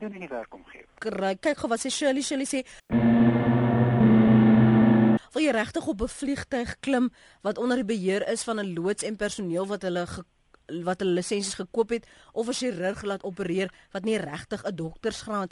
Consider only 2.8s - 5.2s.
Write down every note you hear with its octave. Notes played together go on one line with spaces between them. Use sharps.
B2 A#3
B2
B2
B2
B2 A3
B2
B2
B2